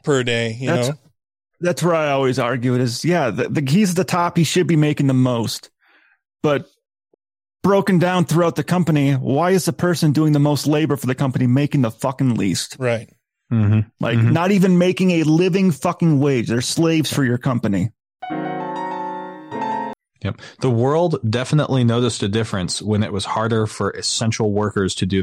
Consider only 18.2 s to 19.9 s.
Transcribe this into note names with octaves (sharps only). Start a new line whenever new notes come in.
F#5
D#3 F#3 C4 F5
F#5
A5
A#5
A5
C#3 A3 C4 A#5
A5
A#5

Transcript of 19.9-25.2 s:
Yep. The world definitely noticed a difference when it was harder for essential workers to do